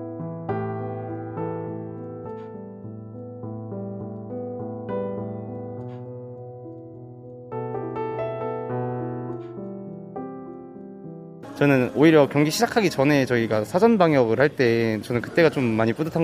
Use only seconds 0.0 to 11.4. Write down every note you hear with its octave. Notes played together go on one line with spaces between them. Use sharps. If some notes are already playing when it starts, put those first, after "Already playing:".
Already playing: A2 B3 E4
E3
A2 G4
B3
E4
E3 A4
A2
B3
A2 A4
G3
A2
B3
A2
G3
A2
B3
A2
G3 B4
A2
B3
B2
B3
B2
E4
B2
B3
B2 A4
G4
E4
A4
B2
E5
B3 A4
B2
E4
F4
G3
E3
C4 G4
F4
G3
E3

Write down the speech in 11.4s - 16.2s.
저는 오히려 경기 시작하기 전에 저희가 사전 방역을 할 때 저는 그때가 좀 많이 뿌듯한